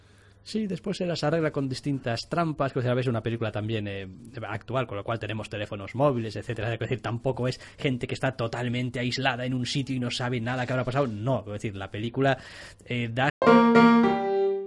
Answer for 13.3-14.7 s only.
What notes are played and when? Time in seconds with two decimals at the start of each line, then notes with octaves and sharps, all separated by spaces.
13.42 C5
13.46 A#3 A#4
13.75 A#3 A#4
14.03 G3 G4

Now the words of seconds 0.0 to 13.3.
Sí, después se las arregla con distintas trampas, que a veces una película también eh, actual, con lo cual tenemos teléfonos móviles, etcétera. Es decir, tampoco es gente que está totalmente aislada en un sitio y no sabe nada que habrá pasado. No, es decir, la película eh, da